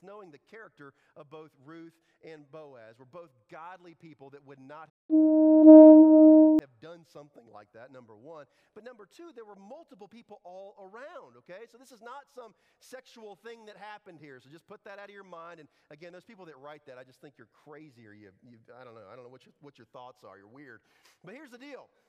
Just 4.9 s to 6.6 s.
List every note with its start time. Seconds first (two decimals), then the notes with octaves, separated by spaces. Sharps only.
5.12 D#4
5.65 D#4
6.02 D#4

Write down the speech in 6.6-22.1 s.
have done something like that, number one. But number two, there were multiple people all around, okay? So this is not some sexual thing that happened here. So just put that out of your mind. And again, those people that write that, I just think you're crazy or you, you I don't know. I don't know what your, what your thoughts are. You're weird. But here's the deal